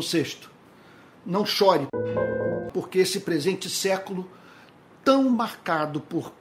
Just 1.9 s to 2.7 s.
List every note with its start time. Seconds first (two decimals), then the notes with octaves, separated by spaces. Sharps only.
1.93 A2 B4
2.11 F3
2.17 C5
2.28 A2 B4
2.40 C5
2.46 F3
2.52 C5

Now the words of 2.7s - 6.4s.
porque esse presente século, tão marcado por